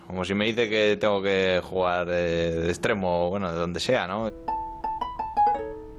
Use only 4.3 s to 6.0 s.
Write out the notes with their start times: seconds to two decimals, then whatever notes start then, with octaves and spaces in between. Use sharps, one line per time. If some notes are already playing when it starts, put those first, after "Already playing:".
Already playing: E4 B4
4.48 A5
4.84 A5
5.01 B5
5.19 A5
5.37 G#5
5.47 B4
5.54 D#4 A4 C#5